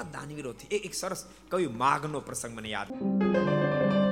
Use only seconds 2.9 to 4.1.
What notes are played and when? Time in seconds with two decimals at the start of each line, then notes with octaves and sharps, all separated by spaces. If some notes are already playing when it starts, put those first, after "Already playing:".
Already playing: C4
3.01 G3
3.20 F3 G#4
3.34 C5
3.40 D3
3.47 D5
3.61 C4 C5
3.71 D5
3.81 G3 C5
3.90 D5